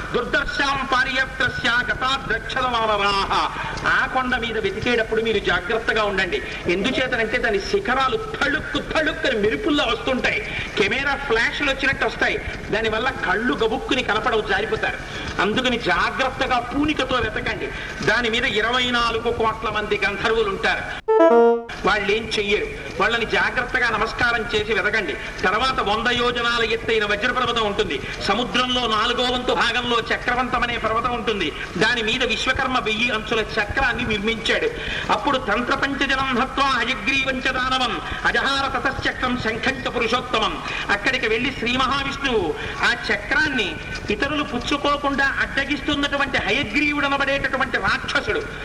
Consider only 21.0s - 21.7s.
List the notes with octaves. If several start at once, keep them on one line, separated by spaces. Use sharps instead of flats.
A4
E4
A#3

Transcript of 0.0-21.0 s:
దుర్దర్శాం పార్యత్రస్య గతా ద్రక్షల ఆ కొండ మీద వెతికేటప్పుడు మీరు జాగ్రత్తగా ఉండండి. ఎందుచేతనంటే దాని శిఖరాలు తళుక్కు తళుక్కుని మెరుపుల్లో వస్తుంటాయి. కెమెరా ఫ్లాష్లు వచ్చినట్టు వస్తాయి. దానివల్ల కళ్ళు గబుక్కుని కనపడవు జారిపోతారు. అందుకని జాగ్రత్తగా పూనికతో వెతకండి. దాని మీద ఇరవై నాలుగు కోట్ల మంది గంధర్వులు ఉంటారు.